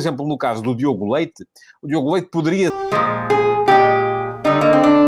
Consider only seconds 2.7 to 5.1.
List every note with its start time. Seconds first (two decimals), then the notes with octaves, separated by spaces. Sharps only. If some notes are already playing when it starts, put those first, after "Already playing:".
Already playing: G4
2.92 A#2 F3 G#3
3.30 G#4
3.68 A#2 G#3 G4
4.44 D3 G3 D#4
4.61 A#3
4.73 C4
4.83 D4